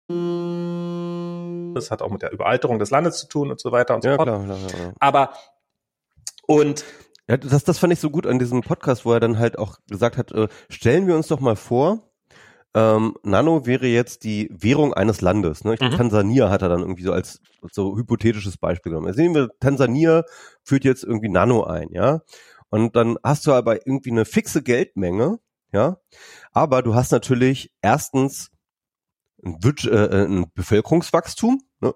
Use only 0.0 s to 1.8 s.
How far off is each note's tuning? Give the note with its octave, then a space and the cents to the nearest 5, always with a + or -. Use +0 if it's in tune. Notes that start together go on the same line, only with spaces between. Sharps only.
F3 -15